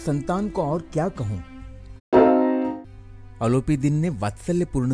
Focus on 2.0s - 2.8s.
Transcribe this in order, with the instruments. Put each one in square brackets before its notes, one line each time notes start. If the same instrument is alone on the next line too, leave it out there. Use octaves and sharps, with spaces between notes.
[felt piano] C4 D#4 F#4 A4 F5 A#5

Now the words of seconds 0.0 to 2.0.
संतान को और क्या कहूँ?